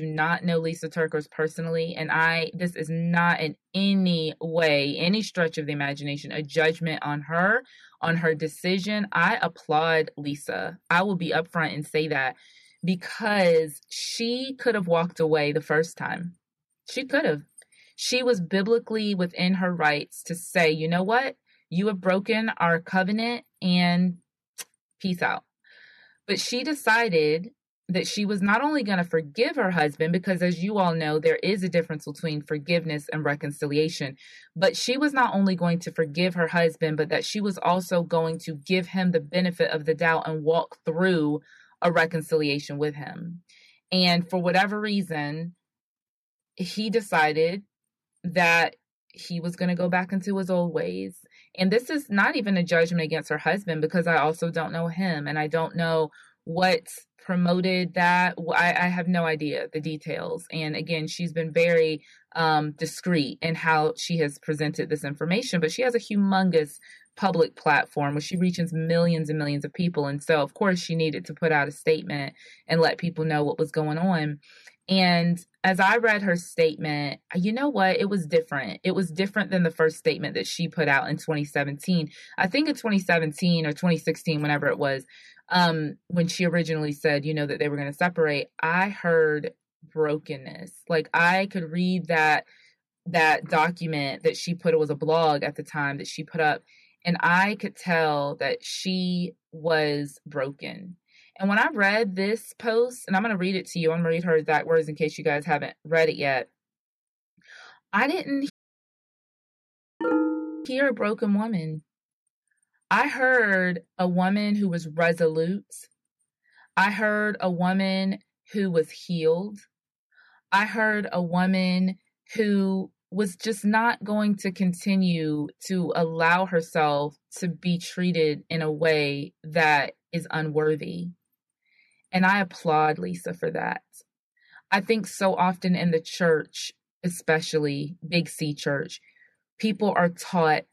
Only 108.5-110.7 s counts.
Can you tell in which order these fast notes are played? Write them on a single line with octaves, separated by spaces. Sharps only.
E4 B4 A4 D#4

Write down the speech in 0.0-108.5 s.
not know Lysa TerKeurst personally and I this is not in any way any stretch of the imagination a judgment on her on her decision. I applaud Lysa. I will be upfront and say that because she could have walked away the first time. She could have she was biblically within her rights to say, you know what? You have broken our covenant and peace out. But she decided that she was not only going to forgive her husband, because as you all know, there is a difference between forgiveness and reconciliation, but she was not only going to forgive her husband, but that she was also going to give him the benefit of the doubt and walk through a reconciliation with him. And for whatever reason, he decided that he was going to go back into his old ways. And this is not even a judgment against her husband because I also don't know him and I don't know what promoted that. I, I have no idea the details. And again, she's been very um, discreet in how she has presented this information, but she has a humongous public platform where she reaches millions and millions of people. And so, of course, she needed to put out a statement and let people know what was going on. And as I read her statement, you know what? It was different. It was different than the first statement that she put out in 2017. I think in 2017 or 2016, whenever it was, um, when she originally said, you know, that they were going to separate, I heard brokenness. Like I could read that that document that she put it was a blog at the time that she put up and I could tell that she was broken and when I read this post, and I'm going to read it to you, I'm going to read her exact words in case you guys haven't read it yet. I didn't